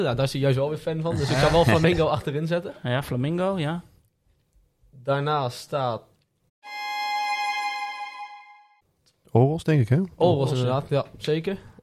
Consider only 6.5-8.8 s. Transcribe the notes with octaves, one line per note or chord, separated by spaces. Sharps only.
G#5 C6